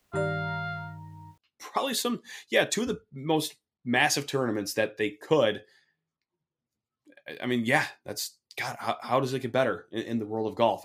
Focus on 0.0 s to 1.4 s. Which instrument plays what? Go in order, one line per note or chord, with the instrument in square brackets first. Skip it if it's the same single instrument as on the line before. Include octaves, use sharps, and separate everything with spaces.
[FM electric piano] G2 D#3 A#5 [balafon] G4 D5 [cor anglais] F5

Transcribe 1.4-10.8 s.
probably some, yeah, two of the most massive tournaments that they could. I mean, yeah, that's God. How, how does it get better in, in, the world of golf?